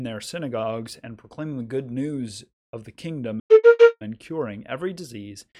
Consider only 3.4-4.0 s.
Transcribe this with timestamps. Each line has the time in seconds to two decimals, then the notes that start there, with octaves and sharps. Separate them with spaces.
3.50 A4
3.63 A#4
3.79 A#4